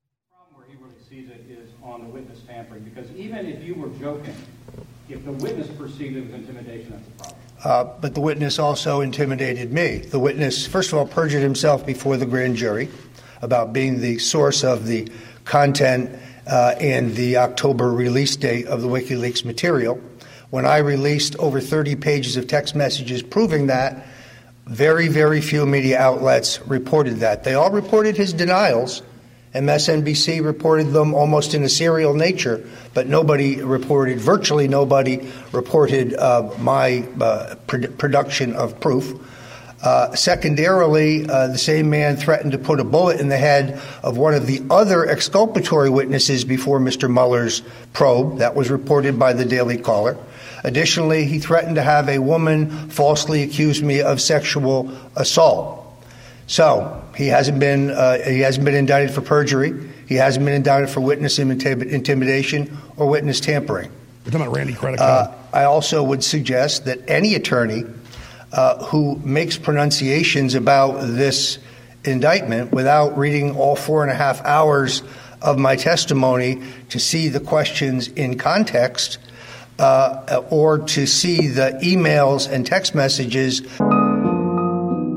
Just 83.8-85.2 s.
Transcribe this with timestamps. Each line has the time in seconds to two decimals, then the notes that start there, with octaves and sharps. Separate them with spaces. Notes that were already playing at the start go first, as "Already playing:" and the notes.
Already playing: D2 D3 G#3 B3
83.91 D#6
84.24 F#2 F3 A#3
84.58 D#6
84.90 D#3 F#3 B3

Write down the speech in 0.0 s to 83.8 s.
problem where he really sees it is on the witness tampering, because even if you were joking, if the witness perceived it was intimidation, that's a problem. Uh, but the witness also intimidated me. The witness, first of all, perjured himself before the grand jury about being the source of the content uh, and the October release date of the WikiLeaks material. When I released over 30 pages of text messages proving that, very, very few media outlets reported that. They all reported his denials. MSNBC reported them almost in a serial nature, but nobody reported, virtually nobody reported uh, my uh, pr- production of proof. Uh, secondarily, uh, the same man threatened to put a bullet in the head of one of the other exculpatory witnesses before Mr. Mueller's probe. That was reported by the Daily Caller. Additionally, he threatened to have a woman falsely accuse me of sexual assault. So he hasn't been uh, he hasn't been indicted for perjury. He hasn't been indicted for witness intim- intimidation or witness tampering. We're talking about Randy Credico Uh, I also would suggest that any attorney uh, who makes pronunciations about this indictment without reading all four and a half hours of my testimony to see the questions in context uh, or to see the emails and text messages